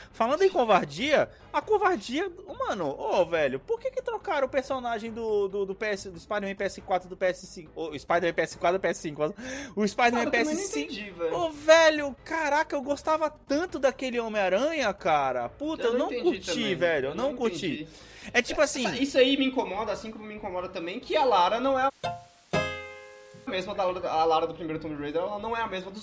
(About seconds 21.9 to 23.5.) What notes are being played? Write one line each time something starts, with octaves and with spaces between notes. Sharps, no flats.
C5 F5 A5
F2 G#3 E4 G#4 C5